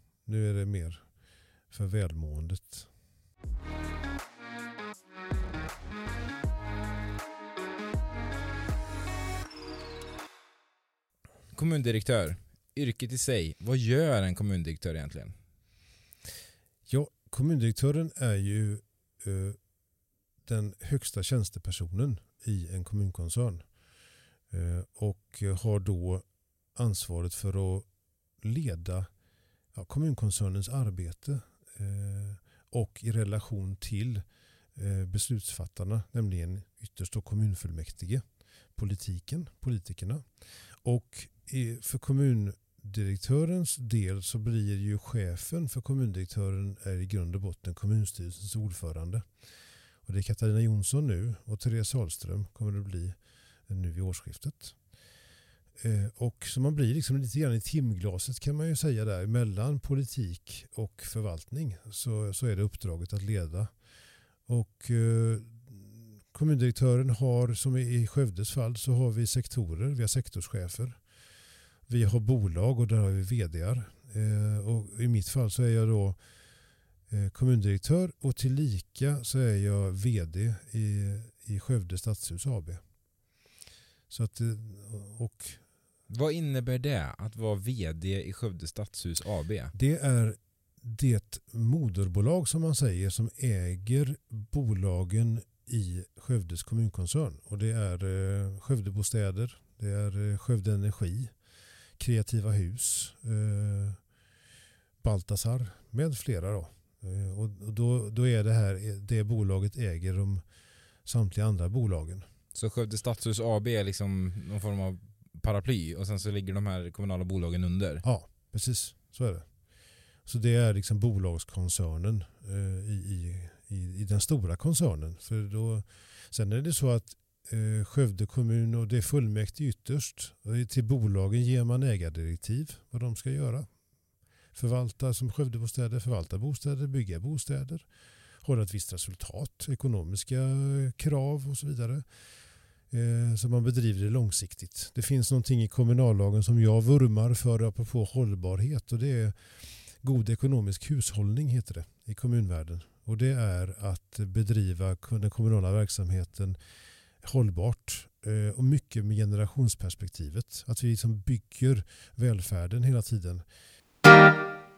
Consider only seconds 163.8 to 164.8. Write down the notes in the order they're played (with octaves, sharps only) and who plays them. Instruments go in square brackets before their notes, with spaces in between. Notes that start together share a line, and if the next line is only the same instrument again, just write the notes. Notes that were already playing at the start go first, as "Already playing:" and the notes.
[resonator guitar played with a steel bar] D#3 G3 A#3 D#4 G4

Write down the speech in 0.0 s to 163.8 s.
nu är det mer för välmåendet. Kommundirektör yrket i sig, vad gör en kommundirektör egentligen? Ja, kommundirektören är ju eh, den högsta tjänstepersonen i en kommunkoncern eh, Eh, och har då ansvaret för att leda ja, kommunkoncernens arbete eh, och i relation till eh, beslutsfattarna, nämligen ytterst då kommunfullmäktige, politiken, politikerna. Och för kommundirektörens del så blir ju chefen för kommundirektören är i grund och botten kommunstyrelsens ordförande. Och det är Katarina Jonsson nu och Therese Ahlström kommer det bli nu vid årsskiftet. Eh, och så man blir liksom lite grann i timglaset kan man ju säga där mellan politik och förvaltning så, så är det uppdraget att leda. Och eh, kommundirektören har som i Skövdes fall så har vi sektorer, vi har sektorschefer vi har bolag och där har vi vdar. Eh, och I mitt fall så är jag då eh, kommundirektör och tillika så är jag vd i, i Skövde Stadshus AB. Så att, och Vad innebär det att vara VD i Skövde Stadshus AB? Det är det moderbolag som man säger som äger bolagen i Skövdes kommunkoncern. Och det är eh, Skövdebostäder, det är eh, Skövde Energi, Kreativa Hus, eh, Baltasar med flera. Då. Eh, och då, då är det här det bolaget äger de samtliga andra bolagen. Så Skövde Stadshus AB är liksom någon form av paraply och sen så ligger de här kommunala bolagen under? Ja, precis. Så är det. Så det är liksom bolagskoncernen eh, i, i, i den stora koncernen. För då, sen är det så att eh, Skövde kommun och det är fullmäktige ytterst. Eh, till bolagen ger man ägardirektiv vad de ska göra. Förvalta som Skövdebostäder, förvalta bostäder, bygga bostäder, hålla ett visst resultat, ekonomiska krav och så vidare. Eh, så man bedriver det långsiktigt. Det finns någonting i kommunallagen som jag vurmar för apropå hållbarhet och det är god ekonomisk hushållning heter det i kommunvärlden. Och det är att bedriva den kommunala verksamheten hållbart eh, och mycket med generationsperspektivet. Att vi liksom bygger välfärden hela tiden.